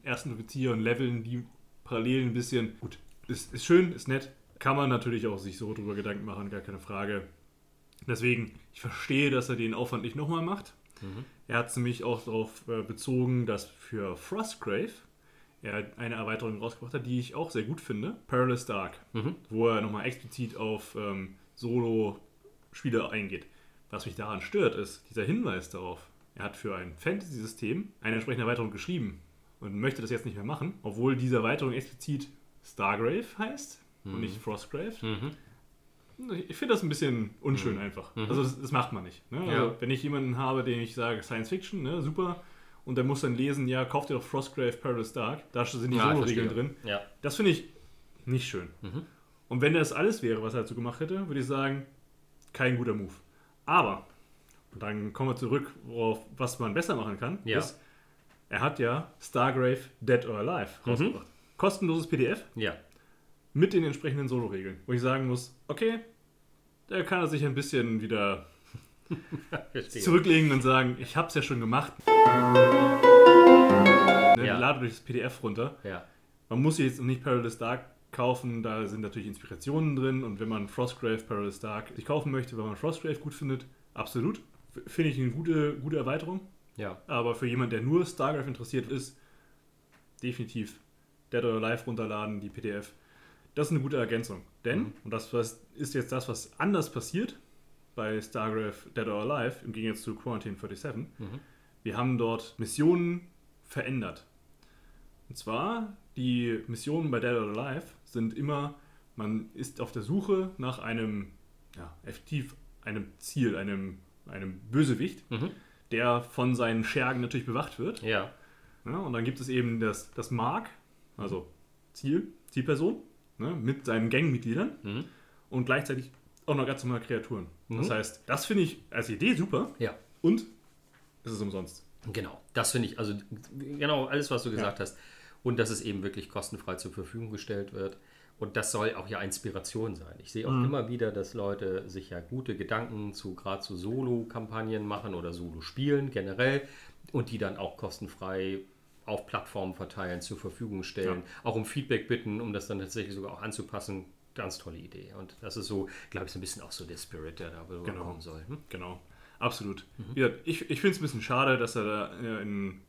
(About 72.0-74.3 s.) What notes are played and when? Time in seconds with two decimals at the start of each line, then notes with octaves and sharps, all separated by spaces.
72.08 A4
72.26 B2
72.55 C5
72.72 C#4
73.03 B4
73.26 F4
73.47 C4
73.70 G2
73.86 C#5
74.08 F5